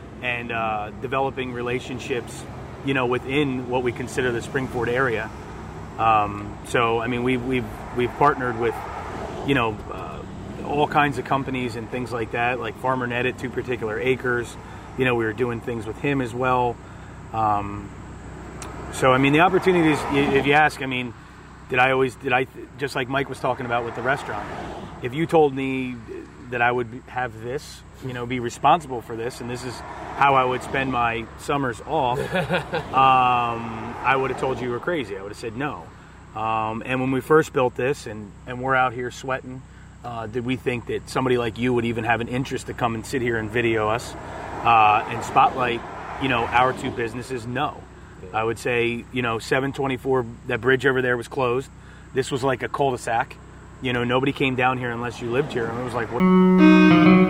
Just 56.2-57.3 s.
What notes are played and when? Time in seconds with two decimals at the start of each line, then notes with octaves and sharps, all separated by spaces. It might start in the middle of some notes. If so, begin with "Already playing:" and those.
Already playing: F#3
56.58 D#4
56.91 F3
57.06 F#3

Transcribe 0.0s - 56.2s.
and uh, developing relationships, you know, within what we consider the Springford area. Um, so, I mean, we've we've we've partnered with, you know, uh, all kinds of companies and things like that, like Farmer Net at Two Particular Acres. You know, we were doing things with him as well. Um, so, I mean, the opportunities. If you ask, I mean, did I always did I just like Mike was talking about with the restaurant? If you told me that I would have this, you know, be responsible for this, and this is how I would spend my summers off, um, I would have told you you were crazy. I would have said no. Um, and when we first built this, and and we're out here sweating, uh, did we think that somebody like you would even have an interest to come and sit here and video us uh, and spotlight, you know, our two businesses? No. I would say, you know, 724, that bridge over there was closed. This was like a cul-de-sac. You know, nobody came down here unless you lived here, and it was like, what